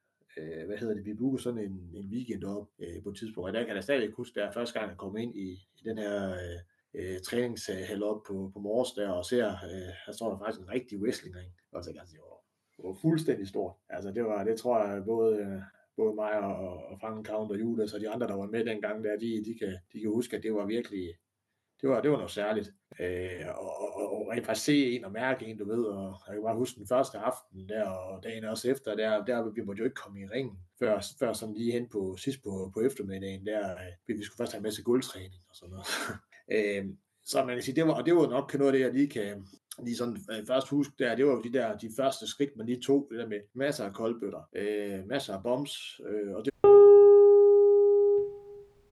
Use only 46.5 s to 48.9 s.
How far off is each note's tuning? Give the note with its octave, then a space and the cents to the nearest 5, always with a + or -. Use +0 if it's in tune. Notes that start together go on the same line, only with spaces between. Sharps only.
G#4 -35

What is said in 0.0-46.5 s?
øh, hvad hedder det, vi bookede sådan en, en weekend op øh, på et tidspunkt, og der kan jeg stadig huske, der første gang jeg kom ind i, i den her øh, øh, træningshal op på, på Mors der, og ser, øh, her står der faktisk en rigtig wrestlingring. Og så kan jeg sige, det var fuldstændig stort. Altså det var, det tror jeg, både, øh, både mig og, og Frank Count og Judas og de andre, der var med dengang der, de, de, kan, de kan huske, at det var virkelig, det var, det var noget særligt. Øh, og, og, og rent faktisk se en og mærke en, du ved, og jeg kan bare huske den første aften der, og dagen også efter, der, der vi måtte jo ikke komme i ringen, før, før sådan lige hen på sidst på, på eftermiddagen, der øh, vi skulle først have en masse guldtræning og sådan noget. øh, så man kan sige, det var, og det var nok noget af det, jeg lige kan, lige sådan øh, først huske der, det var jo de der, de første skridt, man lige tog, det der med masser af koldbøtter, øh, masser af bombs, øh, og det